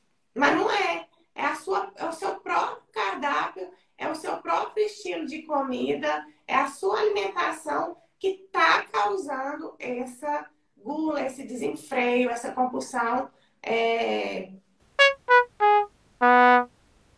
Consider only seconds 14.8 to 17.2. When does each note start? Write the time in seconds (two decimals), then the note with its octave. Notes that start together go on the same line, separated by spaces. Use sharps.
14.99 C#5
15.29 B4
15.61 G#4
16.22 B3